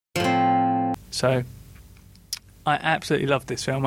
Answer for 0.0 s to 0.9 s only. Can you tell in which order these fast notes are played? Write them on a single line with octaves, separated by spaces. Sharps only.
F3 A2 C4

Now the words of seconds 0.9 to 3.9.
So I absolutely loved this film.